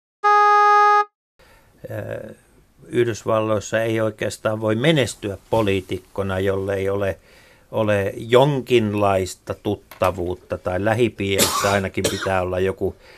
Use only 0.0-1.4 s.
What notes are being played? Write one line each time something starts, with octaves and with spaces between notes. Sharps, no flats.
G#4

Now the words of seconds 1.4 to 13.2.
äh, Yhdysvalloissa ei oikeastaan voi menestyä poliitikkona, jollei ole, ole jonkinlaista tuttavuutta tai lähipiirissä ainakin pitää olla joku